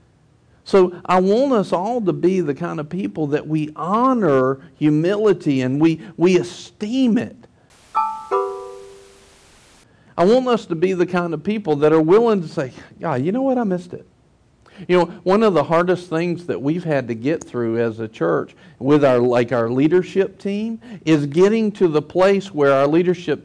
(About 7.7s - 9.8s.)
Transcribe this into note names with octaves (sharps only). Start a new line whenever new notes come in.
G#5 A5 D6 E6
G4 A#4 B4 F#5 B5 D6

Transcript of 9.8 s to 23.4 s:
I want us to be the kind of people that are willing to say, God, you know what? I missed it. You know, one of the hardest things that we've had to get through as a church with our like our leadership team is getting to the place where our leadership